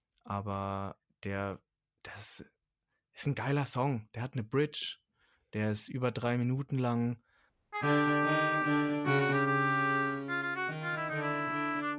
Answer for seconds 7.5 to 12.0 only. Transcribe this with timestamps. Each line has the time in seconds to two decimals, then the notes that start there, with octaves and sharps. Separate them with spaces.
7.73 G#4
7.82 D3 D4 G4
8.24 D#3 D#4
8.64 D3 D4
9.05 C#3 C#4 F#4
9.20 F#4
9.33 G4
9.46 C#3 C#4 G4
10.29 F4
10.42 F4
10.56 F#4
10.68 D#3 D#4
10.83 F4
10.97 E4
11.09 D3 D4 D#4
11.22 E4
11.50 D3 D4
11.81 D4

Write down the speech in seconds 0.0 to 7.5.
aber der, das ist ein geiler Song. Der hat eine Bridge. Der ist über drei Minuten lang.